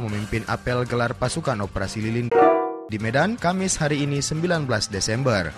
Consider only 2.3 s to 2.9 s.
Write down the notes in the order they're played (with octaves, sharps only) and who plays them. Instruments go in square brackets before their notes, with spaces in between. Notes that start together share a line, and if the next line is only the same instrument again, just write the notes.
[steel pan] A#4
F#4
D5
E4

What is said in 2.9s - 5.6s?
di Medan Kamis hari ini 19 Desember.